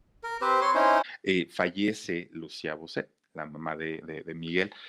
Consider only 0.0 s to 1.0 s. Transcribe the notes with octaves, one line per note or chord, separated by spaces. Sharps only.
A#4
C4 G4 B4 C5
C#5 C6
C#4 D#4 E4 C5